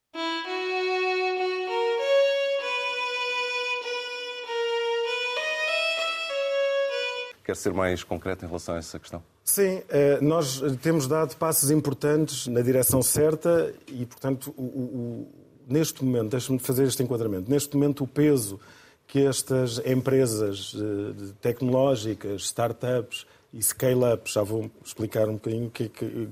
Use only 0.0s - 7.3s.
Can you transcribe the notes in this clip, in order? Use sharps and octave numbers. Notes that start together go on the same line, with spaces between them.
E4
F#4
F#4
A#4
C#5
B4
B4
A#4
B4
D#5
E5
E5
C#5
B4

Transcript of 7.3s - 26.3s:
Quer ser mais concreto em relação a essa questão? Sim, eh, nós temos dado passos importantes na direção certa e, portanto, o, o, neste momento, deixe-me fazer este enquadramento, neste momento o peso que estas empresas eh, tecnológicas, startups e scale-ups, já vou explicar um bocadinho que, que,